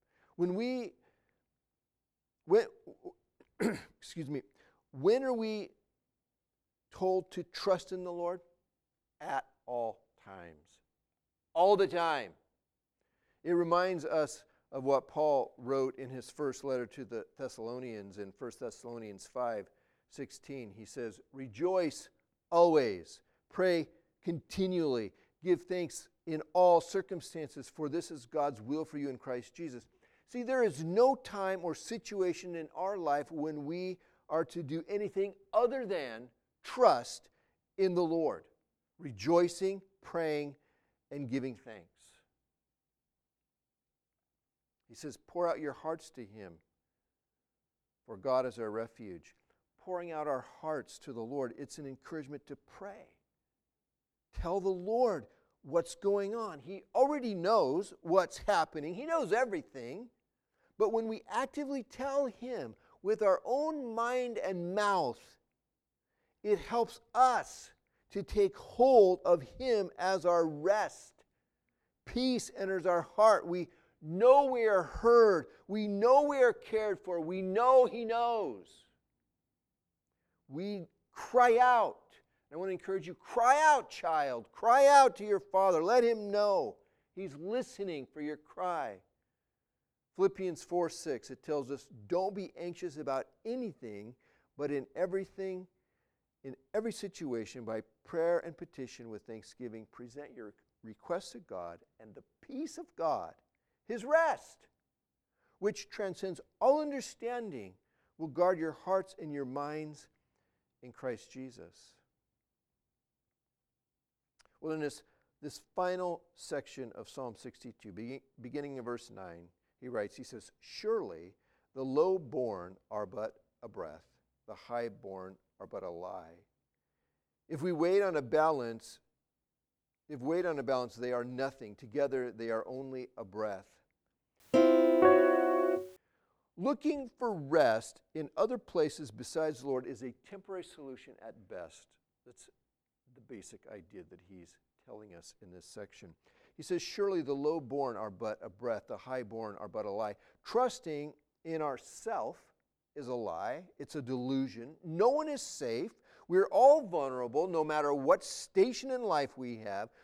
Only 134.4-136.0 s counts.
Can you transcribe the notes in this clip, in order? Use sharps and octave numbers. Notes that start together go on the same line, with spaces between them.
C4 E4 F4
F#4 C#5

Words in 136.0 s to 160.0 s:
Looking for rest in other places besides the Lord is a temporary solution at best. That's the basic idea that he's telling us in this section. He says, Surely the low born are but a breath, the high born are but a lie. Trusting in ourself is a lie, it's a delusion. No one is safe. We're all vulnerable, no matter what station in life we have.